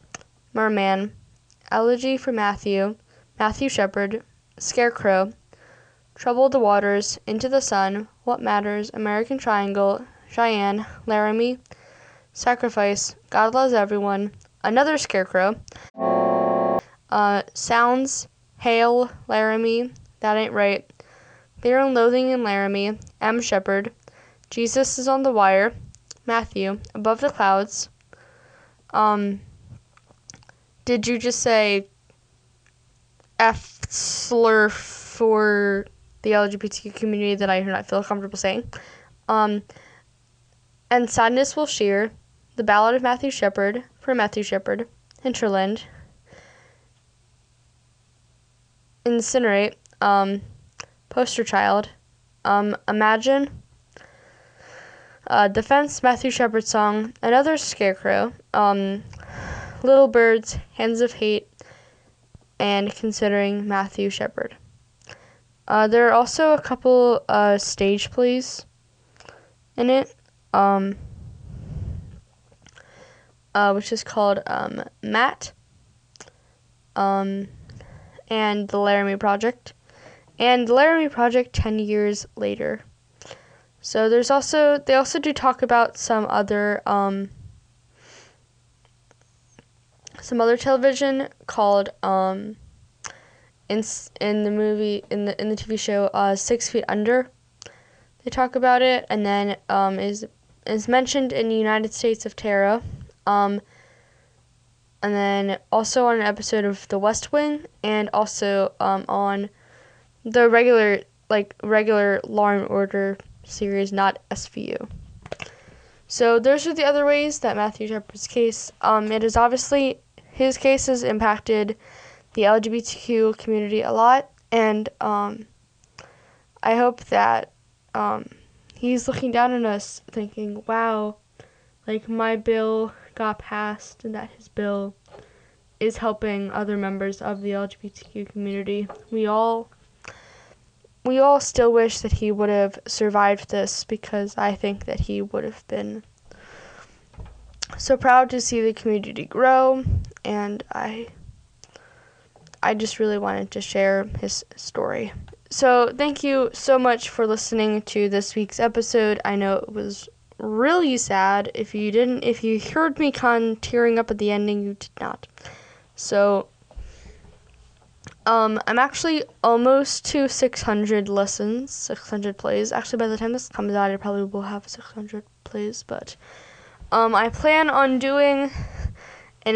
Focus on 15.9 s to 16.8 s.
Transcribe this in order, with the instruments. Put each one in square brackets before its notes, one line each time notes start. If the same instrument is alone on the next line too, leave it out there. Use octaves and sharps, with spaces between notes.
[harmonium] A#2 F#3 A3 C4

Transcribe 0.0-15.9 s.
Merman, Elegy for Matthew, Matthew Shepard, Scarecrow, Troubled the Waters, Into the Sun, What Matters, American Triangle, Cheyenne, Laramie, Sacrifice, God Loves Everyone, Another Scarecrow,